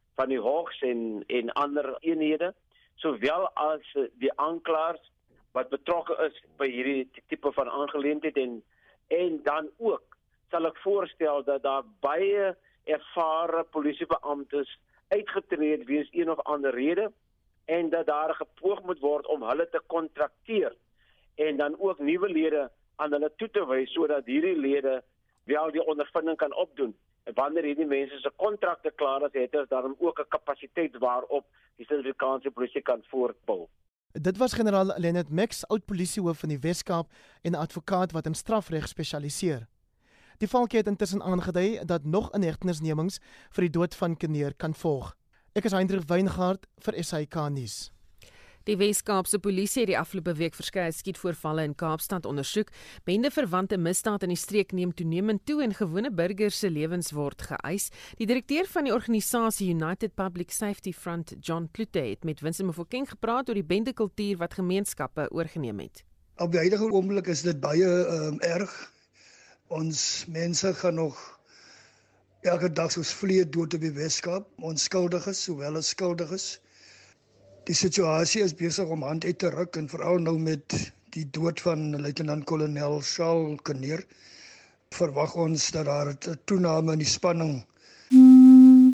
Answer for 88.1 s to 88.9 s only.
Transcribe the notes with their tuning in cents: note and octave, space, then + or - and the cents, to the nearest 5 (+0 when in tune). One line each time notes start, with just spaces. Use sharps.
C4 -25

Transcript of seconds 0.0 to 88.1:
van die hoogs en en ander eenhede sowel as die aanklaers wat betrokke is by hierdie tipe van aangeleentheid en en dan ook sal ek voorstel dat daar baie ervare polisiebeamptes uitgetree het weens een of ander rede en dat daar gepoog moet word om hulle te kontrakteer en dan ook nuwe lede aan hulle toe te wys sodat hierdie lede wel die ondervinding kan opdoen. En wanneer hierdie mense se kontrakte klaar is, het hulle dan ook 'n kapasiteit waarop die Suid-Afrikaanse polisie kan voortbou. Dit was generaal Lenet Mix, oud polisiehoof van die Wes-Kaap en 'n advokaat wat in strafreg spesialiseer. Die valke het intussen aangedui dat nog inhegtenisnemings vir die dood van Kneer kan volg. Ek is Hendrik Weingart vir SAK nuus. Die Wes-Kaapse polisie het die afgelope week verskeie skietvoorvalle in Kaapstad ondersoek. Bendeverwante misdaad in die streek neem toenemend toe en gewone burgers se lewens word geëis. Die direkteur van die organisasie United Public Safety Front, John Klute, het met Winston Mofokeng gepraat oor die bendekultuur wat gemeenskappe oorgeneem het. Op die huidige oomblik is dit baie um, erg. Ons mense gaan nog elke dag soos vliee dood op die Wes-Kaap, onskuldiges sowel as skuldiges. Die situasie is besig om hand uit te ruk en veral nou met die dood van luitenant-kolonel Shaul Kneer verwag ons dat daar 'n toename in die spanning